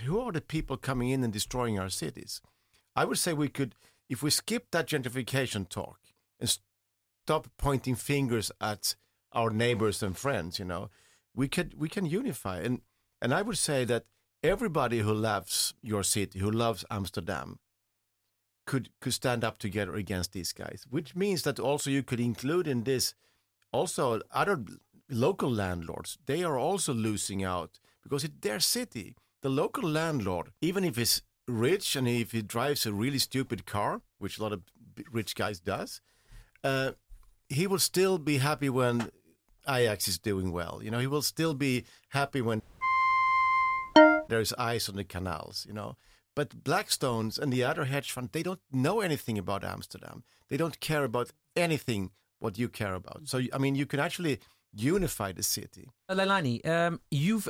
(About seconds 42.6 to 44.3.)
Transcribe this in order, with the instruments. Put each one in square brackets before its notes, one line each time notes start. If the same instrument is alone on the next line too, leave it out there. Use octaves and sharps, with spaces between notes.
[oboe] C6
[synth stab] D#4 [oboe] F5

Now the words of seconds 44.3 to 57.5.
there's ice on the canals. You know, but Blackstones and the other hedge fund, they don't know anything about Amsterdam. They don't care about anything what you care about. So I mean, you can actually unify the city. Uh, Leilani, um, you've